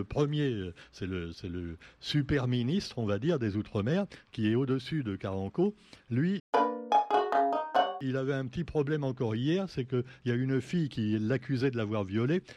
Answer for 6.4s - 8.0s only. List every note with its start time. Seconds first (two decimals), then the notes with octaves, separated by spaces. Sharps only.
6.54 A#3 D4 B4
6.92 G#5
7.10 F#4 G#4
7.32 C#3
7.53 D#4
7.75 G3 C#5 F#5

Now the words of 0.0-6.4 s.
premier, c'est le, super ministre, on va dire, des Outre-mer, qui est au-dessus de Caranco. Lui,